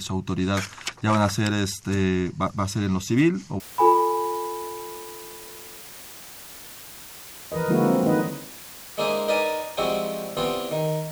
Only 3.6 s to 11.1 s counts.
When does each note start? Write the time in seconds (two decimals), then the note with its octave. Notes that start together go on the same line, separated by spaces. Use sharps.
3.78 F4 A4 G#5 B5
7.52 E3 A#4 B4 D#5
7.68 D3 F3 G#3 A#3 E4 F#4
7.84 D3 F#3 C4
8.03 D#3 A3 D#4 B4 D#5
8.98 G#3 A#3 D4 E4 G#4 C5
9.28 D#4 A#4 B4 D5 G#5 A5
9.77 F3 G3 G#3 C4 E4 F#4
10.37 E3 G3 B3 C4 F4
10.71 D#3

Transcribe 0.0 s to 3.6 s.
su autoridad? ¿Ya van a ser, este, va, a ser en lo civil o